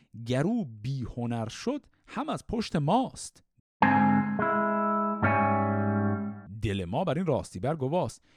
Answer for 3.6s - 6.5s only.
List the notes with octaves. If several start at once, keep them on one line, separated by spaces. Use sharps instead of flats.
G#2 D3 G#3 C4 C5 G#5
G#3 E4
G#2 G3 C#4 C#5 E5 G#5